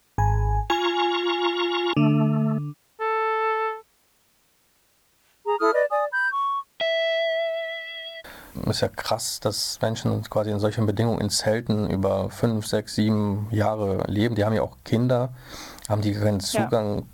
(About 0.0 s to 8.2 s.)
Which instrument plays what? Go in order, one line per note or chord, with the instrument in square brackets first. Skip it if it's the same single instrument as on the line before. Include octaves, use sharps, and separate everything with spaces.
[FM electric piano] G#1 G#5
[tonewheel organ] F4 A#5 C#6 [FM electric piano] G#5
[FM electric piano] D3 [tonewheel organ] A3
[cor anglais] A4
[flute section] G#4 A#5
E4 A4 D#6 F6
B4 D5 D#5
D5 G#5 D#6
B5 G6
C#6
[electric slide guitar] E5